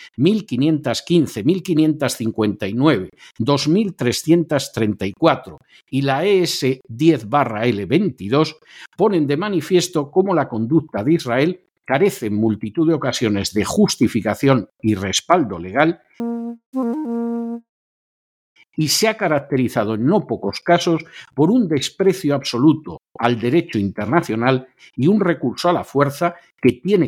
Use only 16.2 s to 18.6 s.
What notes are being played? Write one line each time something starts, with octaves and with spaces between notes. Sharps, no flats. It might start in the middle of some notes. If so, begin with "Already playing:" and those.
Already playing: A#3
C4
A#3
D#4
A#3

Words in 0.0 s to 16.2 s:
1.515, 1.559, 2.334 y la ES 10-L22 ponen de manifiesto cómo la conducta de Israel carece en multitud de ocasiones de justificación y respaldo legal